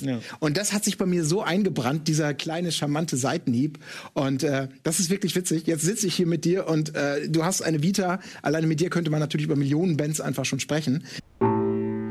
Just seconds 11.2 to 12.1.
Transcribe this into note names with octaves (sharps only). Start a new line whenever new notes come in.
A2 G4 A5 A#5